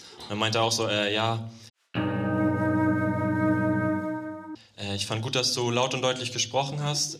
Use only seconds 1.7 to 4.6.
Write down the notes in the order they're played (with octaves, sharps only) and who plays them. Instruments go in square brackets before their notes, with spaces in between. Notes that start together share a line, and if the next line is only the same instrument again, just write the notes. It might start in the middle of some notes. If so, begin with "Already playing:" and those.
[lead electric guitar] B1 G2 [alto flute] D#4